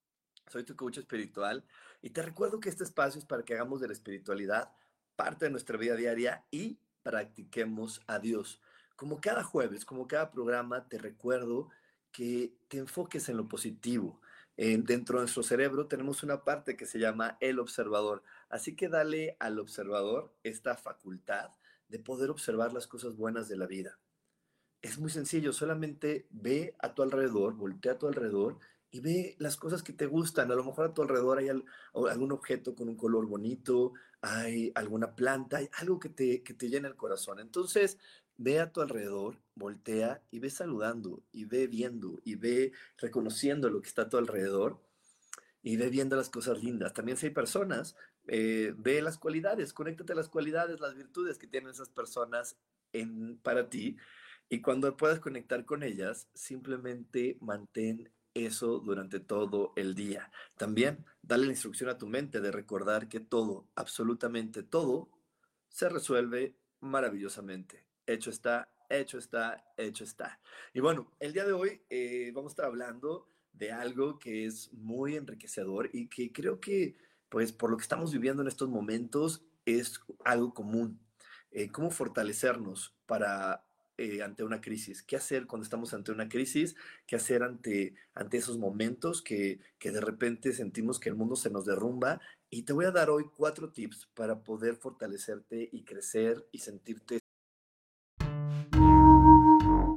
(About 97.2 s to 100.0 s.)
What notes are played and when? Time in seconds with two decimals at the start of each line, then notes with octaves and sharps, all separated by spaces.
98.20 D3
98.73 C2 F2 D#4
99.60 F#1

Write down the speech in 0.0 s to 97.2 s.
soy tu coach espiritual y te recuerdo que este espacio es para que hagamos de la espiritualidad parte de nuestra vida diaria y practiquemos a Dios. Como cada jueves, como cada programa, te recuerdo que te enfoques en lo positivo. dentro de nuestro cerebro tenemos una parte que se llama el observador. Así que dale al observador esta facultad de poder observar las cosas buenas de la vida es muy sencillo, solamente ve a tu alrededor, voltea a tu alrededor y ve las cosas que te gustan. A lo mejor a tu alrededor hay algún objeto con un color bonito, hay alguna planta, hay algo que te, que te llena el corazón. Entonces, ve a tu alrededor, voltea y ve saludando, y ve viendo, y ve reconociendo lo que está a tu alrededor, y ve viendo las cosas lindas. También si hay personas, eh, ve las cualidades, conéctate a las cualidades, las virtudes que tienen esas personas en, para ti y cuando puedas conectar con ellas, simplemente mantén eso durante todo el día. También dale la instrucción a tu mente de recordar que todo, absolutamente todo, se resuelve maravillosamente. Hecho está, hecho está, hecho está. Y bueno, el día de hoy eh, vamos a estar hablando de algo que es muy enriquecedor y que creo que, pues, por lo que estamos viviendo en estos momentos, es algo común. Eh, cómo fortalecernos para eh, ante una crisis, qué hacer cuando estamos ante una crisis, qué hacer ante, ante esos momentos que, que de repente sentimos que el mundo se nos derrumba. Y te voy a dar hoy cuatro tips para poder fortalecerte y crecer y sentirte